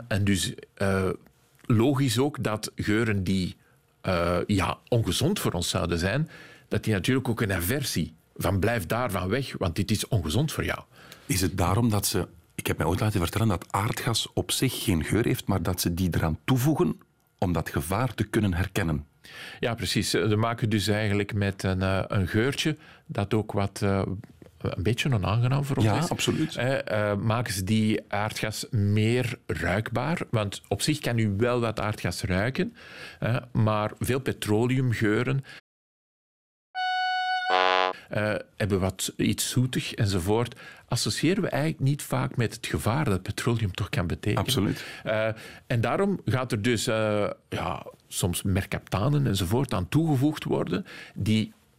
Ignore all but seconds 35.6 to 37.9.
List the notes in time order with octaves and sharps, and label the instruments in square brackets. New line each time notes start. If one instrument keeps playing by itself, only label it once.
[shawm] F#5
[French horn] F#2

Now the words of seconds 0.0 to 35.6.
En dus eh, logisch ook dat geuren die eh, ja, ongezond voor ons zouden zijn, dat die natuurlijk ook een aversie van blijf daarvan weg, want dit is ongezond voor jou. Is het daarom dat ze... Ik heb mij ooit laten vertellen dat aardgas op zich geen geur heeft, maar dat ze die eraan toevoegen om dat gevaar te kunnen herkennen. Ja, precies. Ze maken dus eigenlijk met een, eh, een geurtje dat ook wat eh, een beetje onaangenaam voor ons Ja, is. absoluut. Eh, eh, maken ze die aardgas meer ruikbaar? Want op zich kan u wel wat aardgas ruiken, eh, maar veel petroleumgeuren